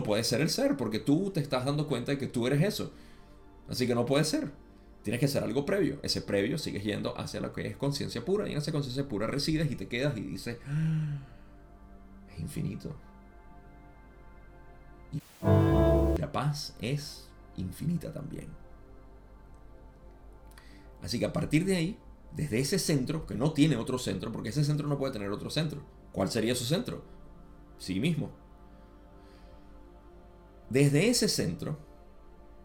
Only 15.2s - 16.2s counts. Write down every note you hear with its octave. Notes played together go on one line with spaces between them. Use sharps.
G2 D3 E4
C#2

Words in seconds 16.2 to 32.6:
la paz es infinita también. Así que a partir de ahí, desde ese centro, que no tiene otro centro, porque ese centro no puede tener otro centro. ¿Cuál sería su centro? Sí mismo. Desde ese centro